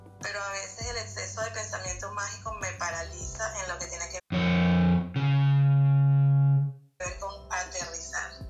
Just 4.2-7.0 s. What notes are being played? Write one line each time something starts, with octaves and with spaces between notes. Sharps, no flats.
F2 C#5
C#3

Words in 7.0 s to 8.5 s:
ver con aterrizar.